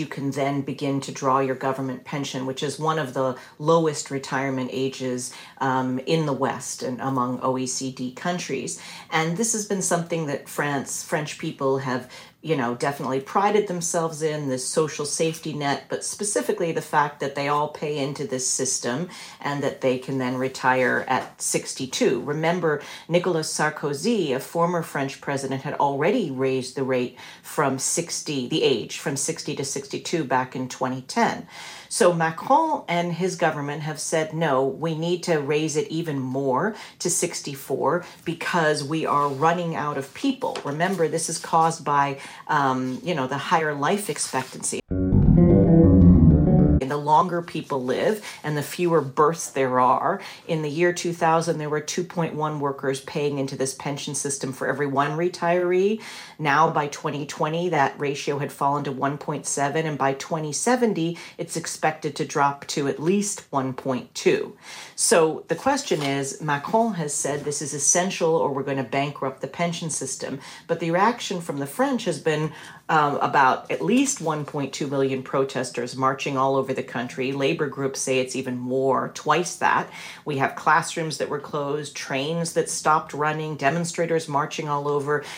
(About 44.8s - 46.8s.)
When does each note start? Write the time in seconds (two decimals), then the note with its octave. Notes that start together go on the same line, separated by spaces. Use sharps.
44.91 F#2
45.12 G1
45.26 E1
45.37 F3
45.50 G2
45.67 E3
45.84 F#2
46.01 F2
46.15 D#2
46.31 D2
46.47 F#3
46.59 D2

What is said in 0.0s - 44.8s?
you can then begin to draw your government pension, which is one of the lowest retirement ages um, in the West and among OECD countries. And this has been something that France, French people have you know, definitely prided themselves in this social safety net, but specifically the fact that they all pay into this system and that they can then retire at 62. Remember, Nicolas Sarkozy, a former French president, had already raised the rate from 60, the age from 60 to 62 back in 2010. So Macron and his government have said, no, we need to raise it even more to 64 because we are running out of people. Remember, this is caused by, um, you know, the higher life expectancy.